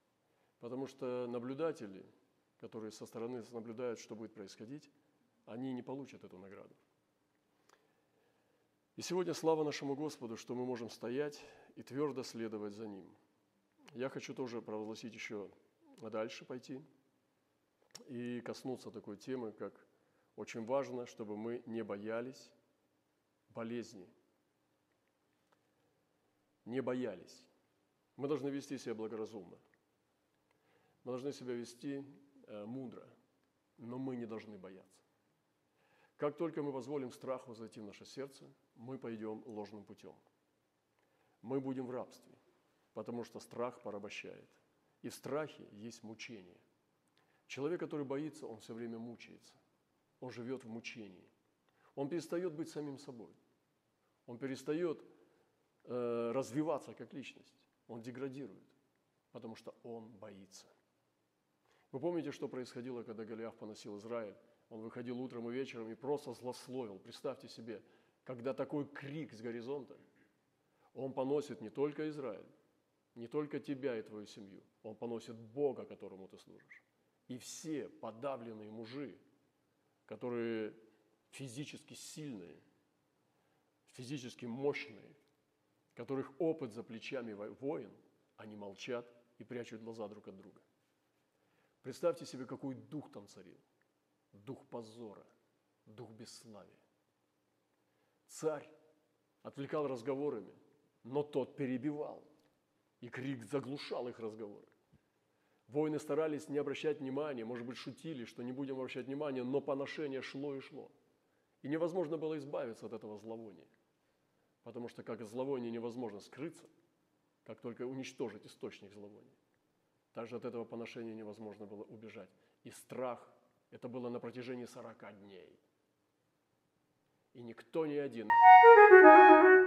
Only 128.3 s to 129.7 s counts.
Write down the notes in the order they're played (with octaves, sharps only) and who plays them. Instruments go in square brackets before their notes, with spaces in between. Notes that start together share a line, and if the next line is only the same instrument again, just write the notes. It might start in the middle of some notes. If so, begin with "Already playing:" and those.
Already playing: [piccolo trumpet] A#5
[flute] F#5
A#4
G#4
F#4
[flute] D#4 [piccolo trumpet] G#5
[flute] F#4
D#4
F#4